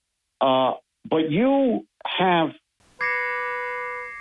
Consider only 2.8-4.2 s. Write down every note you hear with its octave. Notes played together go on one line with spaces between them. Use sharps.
B4 D6 G#6 A#6 C7 C#7